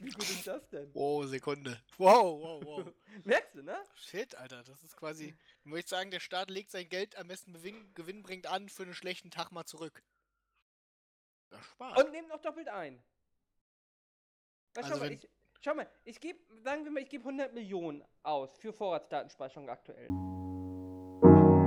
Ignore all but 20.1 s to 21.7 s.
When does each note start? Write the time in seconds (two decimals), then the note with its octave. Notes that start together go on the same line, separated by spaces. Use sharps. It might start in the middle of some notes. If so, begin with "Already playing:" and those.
Already playing: F#2
21.22 F#2 D#3 F#3 A#3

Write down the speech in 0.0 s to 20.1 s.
Wie gut ist das denn? Wow, Sekunde. Wow, wow, wow. Merkst du, ne? Shit, Alter, das ist quasi. Du möchtest sagen, der Staat legt sein Geld am besten Gewinn, gewinnbringend an für einen schlechten Tag mal zurück. Das Spaß. Und nehme noch doppelt ein. Na, schau, Also mal, ich, schau mal, ich gebe, sagen wir mal, ich gebe 100 Millionen aus für Vorratsdatenspeicherung aktuell,